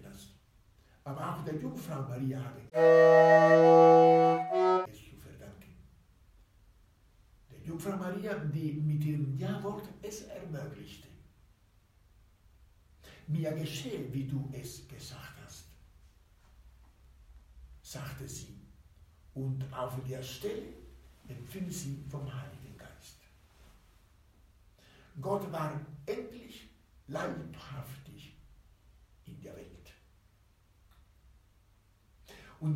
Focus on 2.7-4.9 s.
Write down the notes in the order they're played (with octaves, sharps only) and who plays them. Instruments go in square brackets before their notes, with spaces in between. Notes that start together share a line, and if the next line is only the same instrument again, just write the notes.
[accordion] E3 [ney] D#5
[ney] F#5
[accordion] F#3 [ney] E5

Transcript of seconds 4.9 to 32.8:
es zu verdanken. Der Jungfrau Maria, die mit ihrem Ja-Wort es ermöglichte. Mir geschehe, wie du es gesagt hast, sagte sie. Und auf der Stelle empfing sie vom Heiligen. Gott war endlich leibhaftig in der Welt. Und